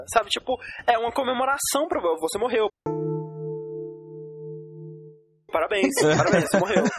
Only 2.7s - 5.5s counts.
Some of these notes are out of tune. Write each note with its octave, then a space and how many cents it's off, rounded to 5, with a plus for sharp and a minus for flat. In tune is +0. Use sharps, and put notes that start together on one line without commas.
D#3 +0 F4 -35 A4 +10